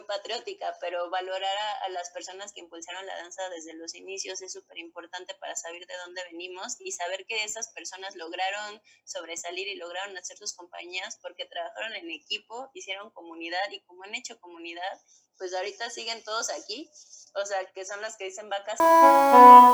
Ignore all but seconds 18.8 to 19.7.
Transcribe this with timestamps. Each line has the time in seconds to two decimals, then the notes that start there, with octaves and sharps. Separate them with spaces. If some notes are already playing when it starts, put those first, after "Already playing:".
Already playing: E4
19.02 C#4
19.32 B3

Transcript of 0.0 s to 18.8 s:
patriótica, pero valorar a, las personas que impulsaron la danza desde los inicios es súper importante para saber de dónde venimos y saber que esas personas lograron sobresalir y lograron hacer sus compañías porque trabajaron en equipo, hicieron comunidad y como han hecho comunidad, pues ahorita siguen todos aquí. O sea, que son las que dicen vacas